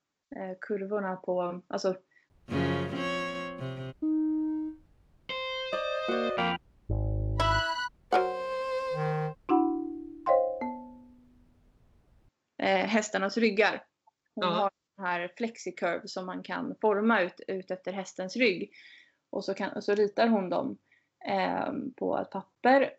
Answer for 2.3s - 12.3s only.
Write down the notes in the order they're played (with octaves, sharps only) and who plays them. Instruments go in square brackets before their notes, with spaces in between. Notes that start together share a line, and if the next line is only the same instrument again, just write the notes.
[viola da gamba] F#2 C#3 F3
F3 C4 C#5
C3
[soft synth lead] D#4
[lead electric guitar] C5
[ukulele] D5 [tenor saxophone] D#5
[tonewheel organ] A#3 [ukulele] F#4 D5
[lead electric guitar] F2 [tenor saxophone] A#3 [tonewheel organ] G5 B5 F6
[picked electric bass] G#1
[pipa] E4 [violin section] B5 F#6
[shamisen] F#3 A#4 F#5 [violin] C5
[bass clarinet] D#3
[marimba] D4 E4 F#4 F#5 B5
C5 C#5 D#5 F5 G5 C6
B3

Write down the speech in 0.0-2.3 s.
eh, kurvorna på alltså,